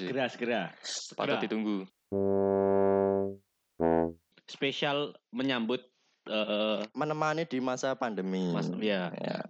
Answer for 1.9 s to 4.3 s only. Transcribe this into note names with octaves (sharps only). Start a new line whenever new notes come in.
G2
E2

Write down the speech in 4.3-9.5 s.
Spesial menyambut eh menemani di masa pandemi Mas, ya, Ya.